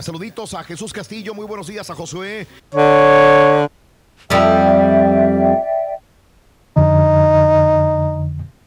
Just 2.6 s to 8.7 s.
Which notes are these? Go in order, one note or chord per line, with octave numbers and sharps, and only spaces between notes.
D3 C#5
F2 G3 D5 E5 G5
F2 D3 D#4